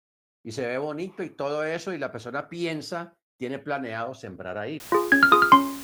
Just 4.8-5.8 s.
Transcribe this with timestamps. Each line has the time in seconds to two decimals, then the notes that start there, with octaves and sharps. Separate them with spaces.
4.92 F4 G#4
5.12 C#4 G#6
5.23 F6
5.32 F4 G#4 D#6
5.42 F6
5.52 C#4 C6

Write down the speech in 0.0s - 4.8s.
y se ve bonito y todo eso y la persona piensa, tiene planeado sembrar ahí,